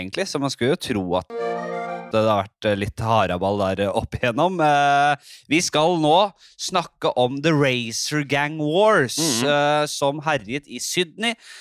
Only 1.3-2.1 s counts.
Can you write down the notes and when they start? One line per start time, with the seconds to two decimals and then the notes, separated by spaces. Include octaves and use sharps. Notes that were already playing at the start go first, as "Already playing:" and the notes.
Already playing: A#3
1.38 F3 D5
1.55 D#5
1.61 A#3
1.71 F5
1.82 F3 G5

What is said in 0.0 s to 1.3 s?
egentlig, så man skulle jo tro at